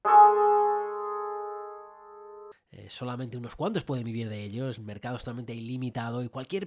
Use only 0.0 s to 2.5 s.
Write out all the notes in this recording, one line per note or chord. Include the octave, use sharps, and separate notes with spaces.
G#3 G#4 A4 C#6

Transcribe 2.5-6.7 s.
eh, solamente unos cuantos pueden vivir de ello, el mercado es totalmente ilimitado y cualquier